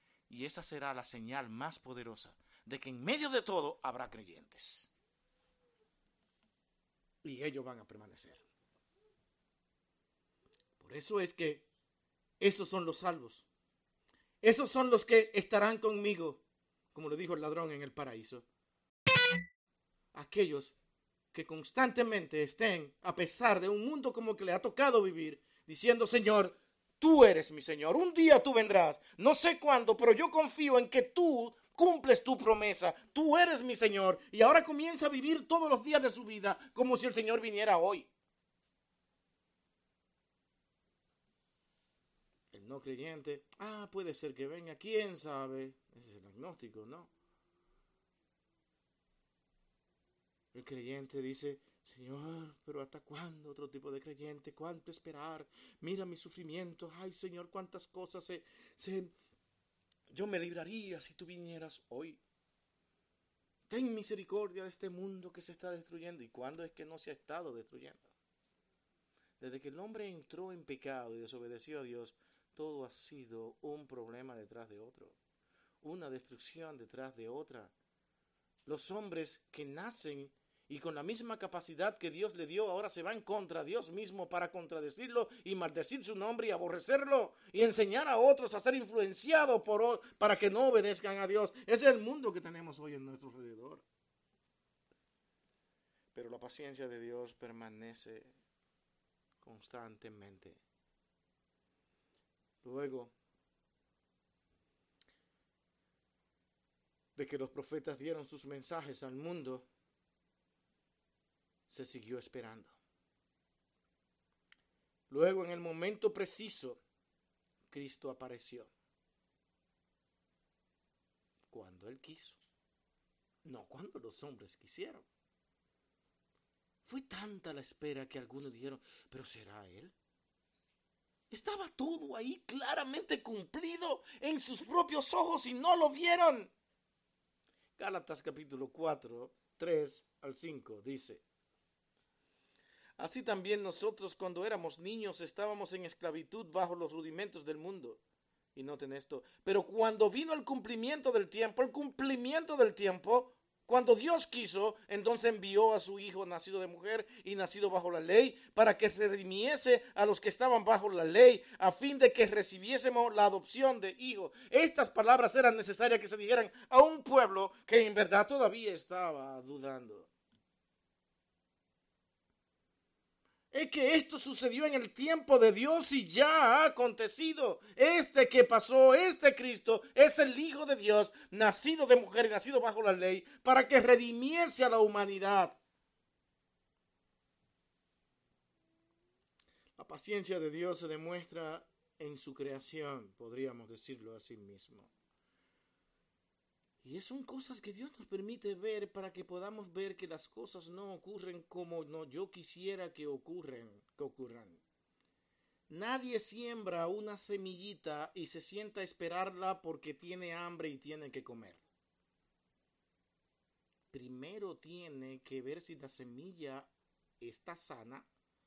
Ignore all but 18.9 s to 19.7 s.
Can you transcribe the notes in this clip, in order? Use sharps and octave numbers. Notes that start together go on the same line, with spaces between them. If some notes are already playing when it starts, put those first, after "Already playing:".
C5
B4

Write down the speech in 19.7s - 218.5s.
Aquellos que constantemente estén, a pesar de un mundo como que le ha tocado vivir, diciendo, Señor, tú eres mi Señor, un día tú vendrás, no sé cuándo, pero yo confío en que tú cumples tu promesa, tú eres mi Señor, y ahora comienza a vivir todos los días de su vida como si el Señor viniera hoy. no creyente, ah, puede ser que venga, quién sabe. Ese es el agnóstico, ¿no? El creyente dice, Señor, pero ¿hasta cuándo otro tipo de creyente? ¿Cuánto esperar? Mira mi sufrimiento. Ay, Señor, cuántas cosas se, se... Yo me libraría si tú vinieras hoy. Ten misericordia de este mundo que se está destruyendo. ¿Y cuándo es que no se ha estado destruyendo? Desde que el hombre entró en pecado y desobedeció a Dios, todo ha sido un problema detrás de otro, una destrucción detrás de otra. Los hombres que nacen y con la misma capacidad que Dios le dio, ahora se van contra Dios mismo para contradecirlo y maldecir su nombre y aborrecerlo y enseñar a otros a ser influenciados por para que no obedezcan a Dios. Ese es el mundo que tenemos hoy en nuestro alrededor. Pero la paciencia de Dios permanece constantemente. Luego de que los profetas dieron sus mensajes al mundo, se siguió esperando. Luego, en el momento preciso, Cristo apareció. Cuando Él quiso. No cuando los hombres quisieron. Fue tanta la espera que algunos dijeron, pero ¿será Él? Estaba todo ahí claramente cumplido en sus propios ojos y no lo vieron. Gálatas capítulo 4, 3 al 5 dice, Así también nosotros cuando éramos niños estábamos en esclavitud bajo los rudimentos del mundo. Y noten esto, pero cuando vino el cumplimiento del tiempo, el cumplimiento del tiempo, cuando Dios quiso, entonces envió a su Hijo nacido de mujer y nacido bajo la ley, para que se redimiese a los que estaban bajo la ley, a fin de que recibiésemos la adopción de hijo. Estas palabras eran necesarias que se dijeran a un pueblo que en verdad todavía estaba dudando. Es que esto sucedió en el tiempo de Dios y ya ha acontecido. Este que pasó, este Cristo, es el Hijo de Dios, nacido de mujer y nacido bajo la ley, para que redimiese a la humanidad. La paciencia de Dios se demuestra en su creación, podríamos decirlo así mismo. Y son cosas que Dios nos permite ver para que podamos ver que las cosas no ocurren como no yo quisiera que ocurren, que ocurran. Nadie siembra una semillita y se sienta a esperarla porque tiene hambre y tiene que comer. Primero tiene que ver si la semilla está sana,